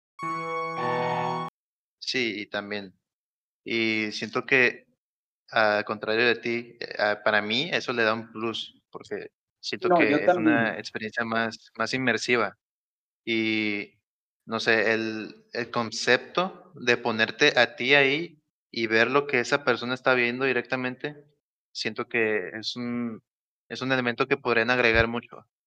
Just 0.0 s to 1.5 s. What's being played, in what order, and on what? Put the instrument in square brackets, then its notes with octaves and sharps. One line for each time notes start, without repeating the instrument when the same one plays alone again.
[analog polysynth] E3 C#6
[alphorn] B2 [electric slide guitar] G5 A5 A#5